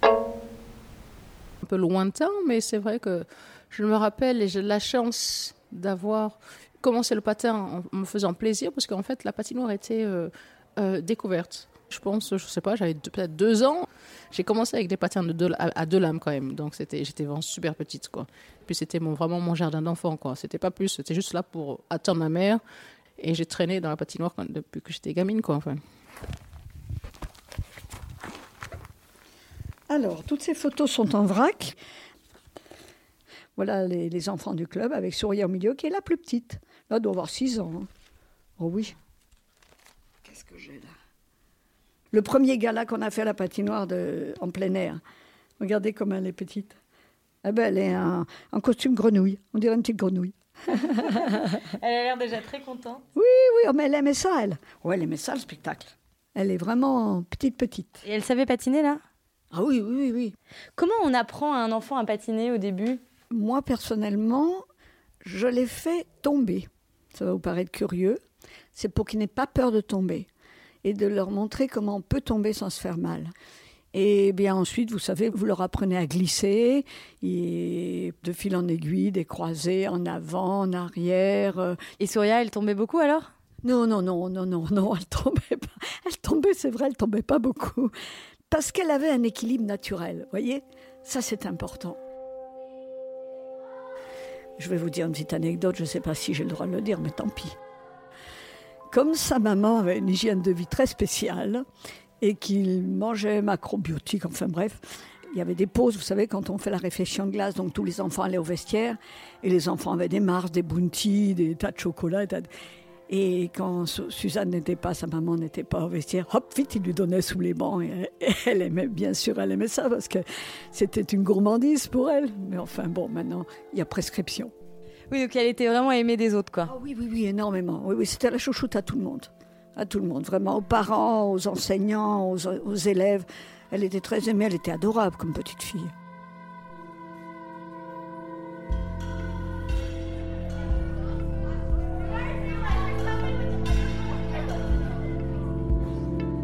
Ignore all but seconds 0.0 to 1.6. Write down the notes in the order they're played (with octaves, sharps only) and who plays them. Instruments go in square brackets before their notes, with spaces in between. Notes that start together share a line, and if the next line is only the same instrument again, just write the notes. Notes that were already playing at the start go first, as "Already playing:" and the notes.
[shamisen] A3 A#3 C#5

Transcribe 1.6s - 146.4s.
peu lointains, mais c'est vrai que je me rappelle et j'ai la chance d'avoir commencé le patin en me faisant plaisir, parce qu'en fait la patinoire était euh, euh, découverte. Je pense, je sais pas, j'avais deux- peut-être deux ans. J'ai commencé avec des patins de deux, à, à deux lames quand même, donc c'était, j'étais vraiment super petite quoi. Puis c'était mon, vraiment mon jardin d'enfant quoi. C'était pas plus, c'était juste là pour attendre ma mère. Et j'ai traîné dans la patinoire quand- depuis que j'étais gamine quoi. Enfin. Alors, toutes ces photos sont en vrac. Voilà les, les enfants du club avec Souria au milieu, qui est la plus petite. Là, elle doit avoir 6 ans. hein. Oh oui. Qu'est-ce que j'ai là? Le premier gala qu'on a fait à la patinoire de, en plein air. Regardez comme elle est petite. Eh ben, elle est en, en costume grenouille. On dirait une petite grenouille. Elle a l'air déjà très contente. Oui, oui, oh, mais elle aimait ça, elle. Ouais, elle aimait ça, le spectacle. Elle est vraiment petite, petite. Et elle savait patiner là? Ah oui, oui, oui, oui. Comment on apprend à un enfant à patiner au début? Moi, personnellement, je l'ai fait tomber. Ça va vous paraître curieux. C'est pour qu'ils n'aient pas peur de tomber et de leur montrer comment on peut tomber sans se faire mal. Et bien ensuite, vous savez, vous leur apprenez à glisser, et de fil en aiguille, des croisés en avant, en arrière. euh. Et Souria, elle tombait beaucoup alors? Non, non, non, non, non, non, elle tombait pas. Elle tombait, c'est vrai, elle tombait pas beaucoup. Parce qu'elle avait un équilibre naturel, voyez? Ça, c'est important. Je vais vous dire une petite anecdote, je ne sais pas si j'ai le droit de le dire, mais tant pis. Comme sa maman avait une hygiène de vie très spéciale et qu'il mangeait macrobiotique, enfin bref, il y avait des pauses, vous savez, quand on fait la réflexion de glace, donc tous les enfants allaient au vestiaire et les enfants avaient des Mars, des Bounty, des tas de chocolat. Et quand Suzanne n'était pas, sa maman n'était pas au vestiaire, hop, vite, il lui donnait sous les bancs. Et elle aimait, bien sûr, elle aimait ça parce que c'était une gourmandise pour elle. Mais enfin, bon, maintenant, il y a prescription. Oui, donc elle était vraiment aimée des autres, quoi. Ah oui, oui, oui, énormément. Oui, oui, c'était la chouchoute à tout le monde. À tout le monde, vraiment, aux parents, aux enseignants, aux, aux élèves. Elle était très aimée, elle était adorable comme petite fille.